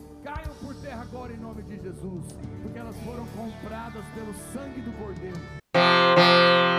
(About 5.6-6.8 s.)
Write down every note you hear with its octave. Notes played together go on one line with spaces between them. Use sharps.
C3 F3
C3 F3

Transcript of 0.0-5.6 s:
caiam por terra agora em nome de Jesus, porque elas foram compradas pelo sangue do Cordeiro,